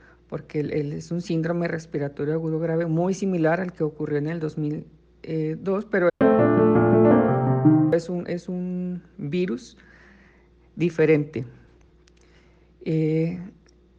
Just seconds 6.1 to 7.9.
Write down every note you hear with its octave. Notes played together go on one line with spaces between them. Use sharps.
A3 C4
A#2 D4
A3
A#2
A3
D4
A#3 C4
C3
C3
D#3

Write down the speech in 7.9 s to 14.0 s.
es un, es un virus diferente. Eh,